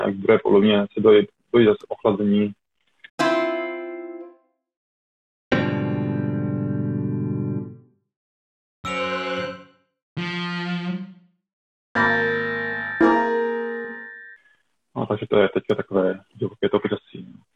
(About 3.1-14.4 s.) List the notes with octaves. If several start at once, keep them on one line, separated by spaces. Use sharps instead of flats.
C4 E4 F4
G#2 B2 D3 F3 G3 C4
F#3 C#4 C5 E6 F#6 D7 F7
F3
G#1 A#3 B5 G6 A6 A#6
A#3 C4 E4 G#4 A#4